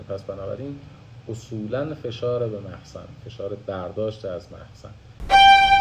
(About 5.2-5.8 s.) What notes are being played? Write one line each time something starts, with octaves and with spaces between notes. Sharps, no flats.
G5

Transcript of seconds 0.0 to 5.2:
پس بنابراین اصولا فشار به مخزن فشار برداشت از مخزن